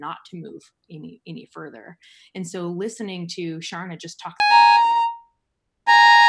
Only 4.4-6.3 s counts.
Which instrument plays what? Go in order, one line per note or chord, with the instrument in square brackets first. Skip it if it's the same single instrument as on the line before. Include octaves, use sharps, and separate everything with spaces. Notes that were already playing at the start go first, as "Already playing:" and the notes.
Already playing: [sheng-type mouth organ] G#5
[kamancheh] A#5
[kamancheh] G#5 [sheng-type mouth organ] A#5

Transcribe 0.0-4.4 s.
not to move any any further. And so listening to sharna just talk